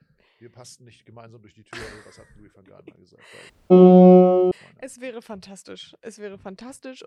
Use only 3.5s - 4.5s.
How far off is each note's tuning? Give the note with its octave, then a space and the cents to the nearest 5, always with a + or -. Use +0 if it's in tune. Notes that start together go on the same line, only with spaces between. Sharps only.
F#3 -25